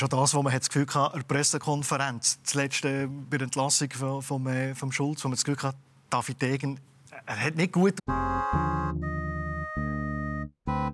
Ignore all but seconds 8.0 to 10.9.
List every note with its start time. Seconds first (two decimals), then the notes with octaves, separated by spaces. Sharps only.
8.08 F1 C3 C#4 G#4 C5
8.53 D#2 D3 F3
9.02 D#5
9.77 D2
10.67 D2 C4 B4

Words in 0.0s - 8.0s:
das, was man das Gefühl hatte, der Pressekonferenz, das letzte bei der Entlassung von, von, äh, vom Schulz, wo man das Gefühl hatte, David Degen er hat nicht gut